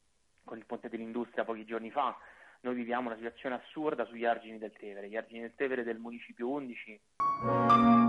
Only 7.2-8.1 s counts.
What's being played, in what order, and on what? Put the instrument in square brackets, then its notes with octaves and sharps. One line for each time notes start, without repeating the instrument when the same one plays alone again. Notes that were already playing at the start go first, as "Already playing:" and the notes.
Already playing: [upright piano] C#6
[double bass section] B2 A#3 C#4
[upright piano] D6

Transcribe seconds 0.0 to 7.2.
con il ponte dell'industria pochi giorni fa, noi viviamo una situazione assurda sugli argini del Tevere. Gli argini del Tevere del municipio 11